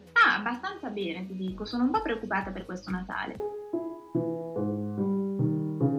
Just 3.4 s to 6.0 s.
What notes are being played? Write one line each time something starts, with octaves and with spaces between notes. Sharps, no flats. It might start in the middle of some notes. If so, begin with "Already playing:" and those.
Already playing: G#4
E4
E3
G#2
G3
D#3
C#3